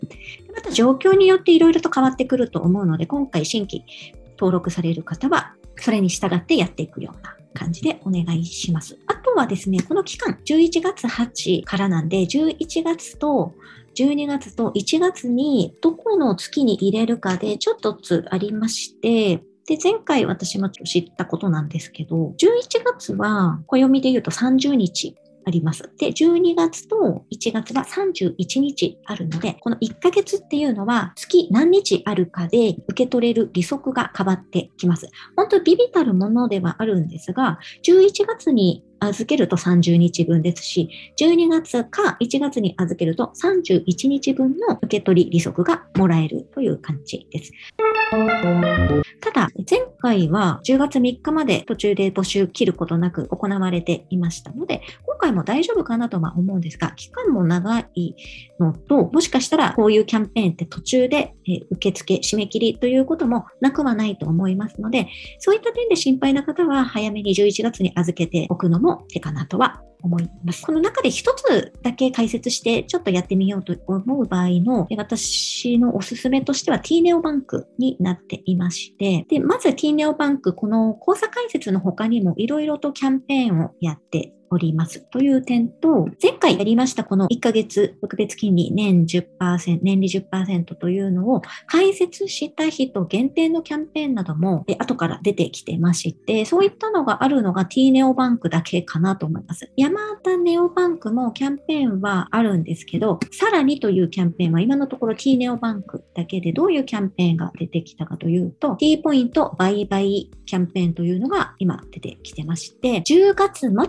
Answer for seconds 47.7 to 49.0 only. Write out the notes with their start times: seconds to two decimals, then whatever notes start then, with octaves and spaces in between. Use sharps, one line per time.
47.79 A4
47.95 A5
48.12 A3
48.28 F5
48.43 F3
48.63 D#5
48.77 F2
48.90 D3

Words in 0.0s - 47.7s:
また状況によっていろいろと変わってくると思うので、今回新規登録される方は、それに従ってやっていくような感じでお願いします。あとはですね、この期間、11月8からなんで、11月と 12月と1月にどこの月に入れるかでちょっとつありまして、で、前回私も知ったことなんですけど、11月は暦で言うと30日 あります。で、12月と1月は31日あるので、この1ヶ月っていうのは月何日あるかで受け取れる利息が変わってきます。本当ビビたるものではあるんですが、11月に預けると30日分ですし、12月か1月に預けると31日分の受け取り利息がもらえるという感じです。